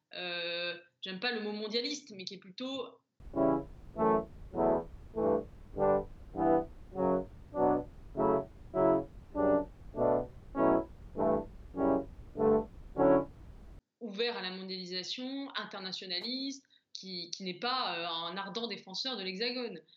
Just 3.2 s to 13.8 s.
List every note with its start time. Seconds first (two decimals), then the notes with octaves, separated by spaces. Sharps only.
3.33 C#3 E3 G3 C#4 E4
3.94 F#2 E3 A3
4.54 E2 B2 F#3 A3 E4
5.14 G2 E3 A3
5.74 G2 D3 G3 D4
6.34 G2 E3 B3 E4
6.94 F#2 C#3 F#3
7.54 B2 F#3 B3 D4
8.14 C#3 F#3 A3 E4
8.74 C#3 F#3 C#4 E4
9.34 F#2 C#3 G3 D4
9.95 B2 A3 D4
10.54 B2 F#3 A3 C#4 E4
11.15 G2 E3 A3
11.74 F#2 C#3 G3 C#4 E4
12.35 G2 D3 A3
12.95 D3 F#3 C#4 E4